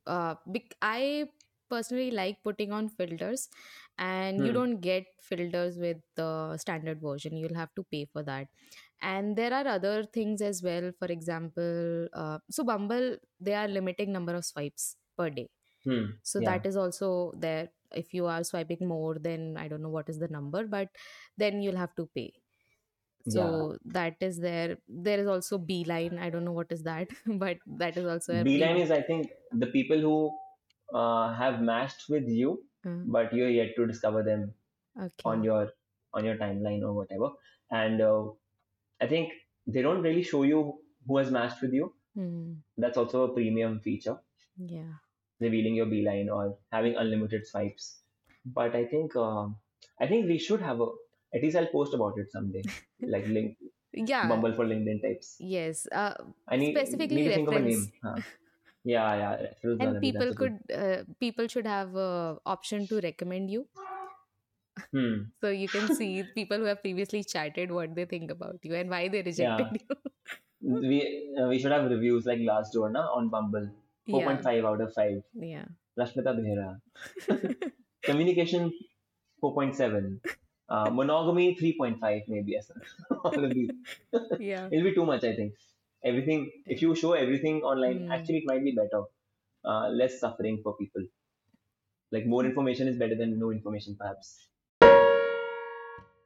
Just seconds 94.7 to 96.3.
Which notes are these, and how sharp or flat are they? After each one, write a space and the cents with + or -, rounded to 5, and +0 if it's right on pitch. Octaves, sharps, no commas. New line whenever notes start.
A#4 +0 C#5 +0 A#5 +40